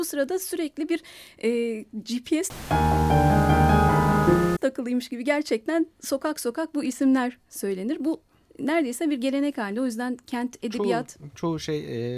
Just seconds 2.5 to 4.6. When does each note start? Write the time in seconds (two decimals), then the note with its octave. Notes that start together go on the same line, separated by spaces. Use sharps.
2.71 D#2 G#5
2.91 D#2
3.10 D3 G5
3.30 G#3 G#5
3.49 D#2 G5
3.69 G#3 G#5
3.89 D#2 B5
4.08 G#3
4.27 F3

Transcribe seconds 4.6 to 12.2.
takılıymış gibi gerçekten sokak sokak bu isimler söylenir. Bu neredeyse bir gelenek halinde. O yüzden kent edebiyat... Çoğu, çoğu şey